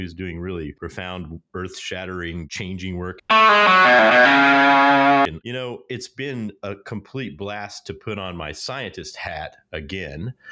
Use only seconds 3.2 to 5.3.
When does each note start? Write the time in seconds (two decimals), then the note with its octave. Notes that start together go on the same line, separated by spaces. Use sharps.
3.31 A3
3.49 G#3
3.67 F#3
3.85 B2
3.99 A2
4.11 B2
4.25 C#3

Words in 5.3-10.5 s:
And, you know, it's been a complete blast to put on my scientist hat again,